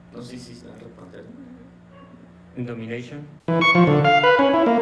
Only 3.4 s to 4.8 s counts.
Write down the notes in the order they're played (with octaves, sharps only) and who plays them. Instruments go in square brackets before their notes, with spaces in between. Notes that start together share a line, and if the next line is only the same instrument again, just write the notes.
[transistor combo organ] E3
C#6
F3
D3
F5
B4
C#4
E4
A#3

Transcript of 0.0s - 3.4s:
no sé si está repartiendo. Domination.